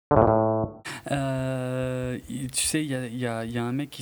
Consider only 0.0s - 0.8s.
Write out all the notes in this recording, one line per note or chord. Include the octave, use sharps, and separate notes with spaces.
D3
A2
A#2
A2